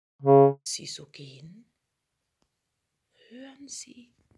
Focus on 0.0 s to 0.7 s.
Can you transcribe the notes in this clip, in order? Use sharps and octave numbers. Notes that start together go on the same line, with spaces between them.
C#3